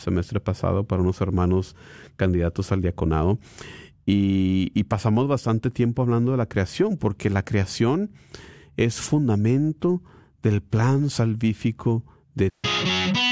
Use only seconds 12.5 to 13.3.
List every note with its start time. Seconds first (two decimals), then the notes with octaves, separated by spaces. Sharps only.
12.64 F3 G#4
12.85 F#3 C#4
13.15 B3